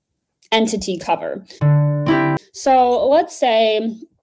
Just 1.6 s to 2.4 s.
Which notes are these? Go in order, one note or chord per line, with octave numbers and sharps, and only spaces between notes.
D3
C4 E4 G4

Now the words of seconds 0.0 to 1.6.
entity cover.